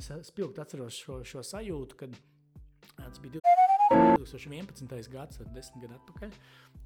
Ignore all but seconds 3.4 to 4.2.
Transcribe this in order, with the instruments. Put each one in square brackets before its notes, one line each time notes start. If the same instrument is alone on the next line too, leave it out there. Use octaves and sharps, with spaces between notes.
[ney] F5
F#5
G5
G#5
[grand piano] F3 A#3 C#4 E4 [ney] A5 A#5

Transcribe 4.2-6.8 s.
2011. gads, desmit gadu atpakaļ,